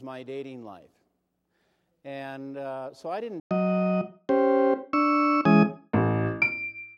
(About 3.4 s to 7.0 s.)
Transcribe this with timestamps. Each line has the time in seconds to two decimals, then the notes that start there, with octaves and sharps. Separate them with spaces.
3.51 F#3 D#5
4.29 C#4 G4 C5
4.93 D4 C#6 E6
5.45 E3 G#3 C#4 G#5 D#6
5.93 A1
6.42 D7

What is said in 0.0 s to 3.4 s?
my dating life. And uh, so I didn't